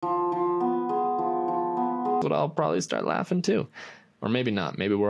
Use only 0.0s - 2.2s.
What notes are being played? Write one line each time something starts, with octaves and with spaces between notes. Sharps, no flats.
F3
F3
B3
G#3
F3
F3
B3
G#3